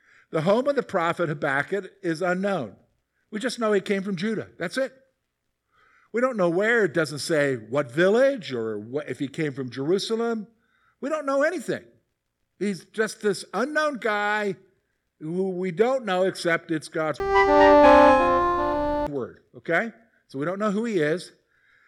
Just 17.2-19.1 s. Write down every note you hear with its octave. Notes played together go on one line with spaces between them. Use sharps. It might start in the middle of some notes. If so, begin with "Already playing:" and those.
Already playing: G4
B5
D4
A#5
C4 G#5
F4
D4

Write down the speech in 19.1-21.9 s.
word. Okay? So we don't know who he is.